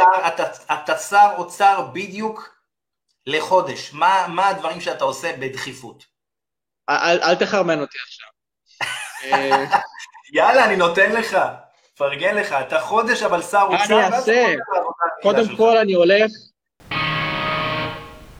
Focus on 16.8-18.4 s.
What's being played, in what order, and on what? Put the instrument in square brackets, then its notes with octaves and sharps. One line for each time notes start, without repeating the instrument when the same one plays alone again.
[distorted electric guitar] D#3 C#4